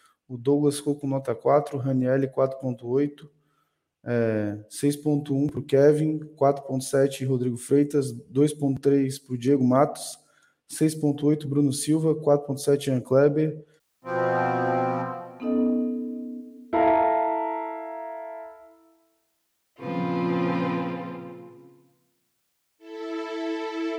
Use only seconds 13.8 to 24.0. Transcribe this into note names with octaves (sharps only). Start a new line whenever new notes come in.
B2 F3 C4
B3 C#4 D#4 A4 D#5
E4 A4 F5 A#5
A#2 C#3 F3 C4 F4 B4
E4 A4